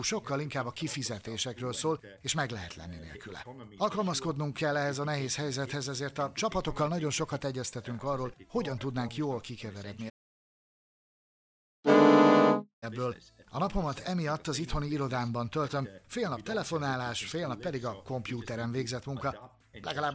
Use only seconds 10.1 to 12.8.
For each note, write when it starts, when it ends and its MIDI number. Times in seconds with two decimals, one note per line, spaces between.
11.87 12.53 50
11.87 12.53 51
11.87 12.53 56
11.87 12.53 57
11.87 12.53 59
11.87 12.53 62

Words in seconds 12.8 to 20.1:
ebből. A napomat emiatt az itthoni irodámban töltöm, fél nap telefonálás, fél nap pedig a kompjúteren végzett munka. Legalább